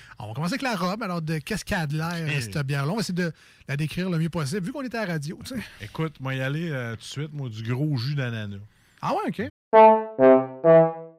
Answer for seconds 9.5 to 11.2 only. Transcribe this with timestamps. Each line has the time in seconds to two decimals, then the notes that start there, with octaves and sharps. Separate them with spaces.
9.73 A3
10.19 C3
10.64 E3